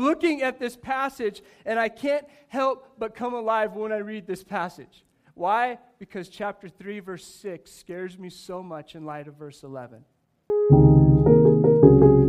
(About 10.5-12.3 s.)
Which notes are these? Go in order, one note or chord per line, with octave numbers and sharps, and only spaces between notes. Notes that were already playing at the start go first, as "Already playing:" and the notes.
Already playing: G#4
C#2 C3 D#3
C3 D#3 A#3 A#4
G#4
A#4
C#2 C3 F#3 C#4 G#4
G#4